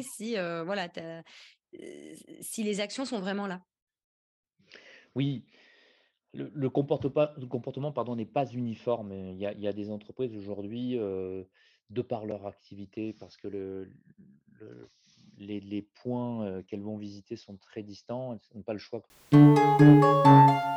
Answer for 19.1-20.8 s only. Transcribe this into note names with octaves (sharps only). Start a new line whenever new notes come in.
D3 A3
G#4
D3 G#4
C#5
C#3 A5
F5